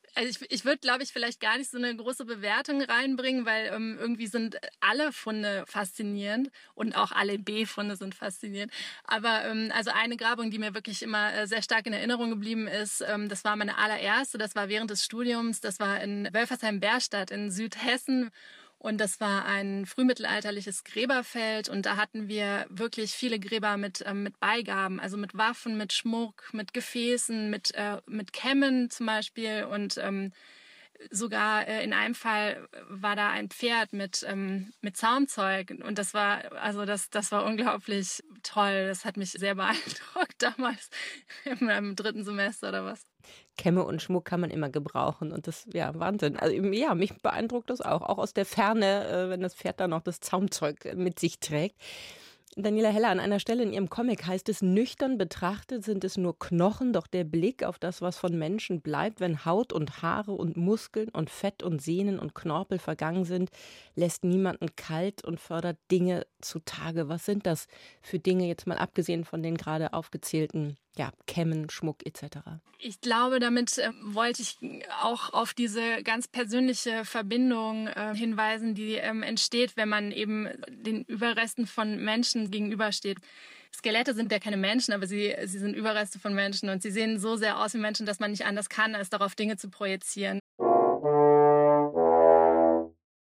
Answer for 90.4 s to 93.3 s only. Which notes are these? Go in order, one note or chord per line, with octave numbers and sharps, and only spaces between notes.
G#1 C#2 B2 A#3 F4 F#4
D3
E2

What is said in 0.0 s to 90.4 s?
Also ich, ich würde, glaube ich, vielleicht gar nicht so eine große Bewertung reinbringen, weil ähm, irgendwie sind alle Funde faszinierend und auch alle B-Funde sind faszinierend. Aber ähm, also eine Grabung, die mir wirklich immer äh, sehr stark in Erinnerung geblieben ist, ähm, das war meine allererste, das war während des Studiums, das war in Wölfersheim-Berstadt in Südhessen. Und das war ein frühmittelalterliches Gräberfeld und da hatten wir wirklich viele Gräber mit, ähm, mit Beigaben, also mit Waffen, mit Schmuck, mit Gefäßen, mit, äh, mit Kämmen zum Beispiel. Und ähm, sogar äh, in einem Fall war da ein Pferd mit ähm, mit Zaumzeug und das war also das das war unglaublich toll. Das hat mich sehr beeindruckt damals in meinem dritten Semester oder was. Kämme und Schmuck kann man immer gebrauchen und das, ja, Wahnsinn. Also ja, mich beeindruckt das auch, auch aus der Ferne, äh, wenn das Pferd dann noch das Zaumzeug mit sich trägt. Daniela Heller, an einer Stelle in ihrem Comic heißt es, nüchtern betrachtet sind es nur Knochen, doch der Blick auf das, was von Menschen bleibt, wenn Haut und Haare und Muskeln und Fett und Sehnen und Knorpel vergangen sind, lässt niemanden kalt und fördert Dinge zutage. Was sind das für Dinge, jetzt mal abgesehen von den gerade aufgezählten ja, Kämmen, Schmuck etc. Ich glaube, damit äh, wollte ich auch auf diese ganz persönliche Verbindung äh, hinweisen, die ähm, entsteht, wenn man eben den Überresten von Menschen gegenübersteht. Skelette sind ja keine Menschen, aber sie, sie sind Überreste von Menschen und sie sehen so sehr aus wie Menschen, dass man nicht anders kann, als darauf Dinge zu projizieren.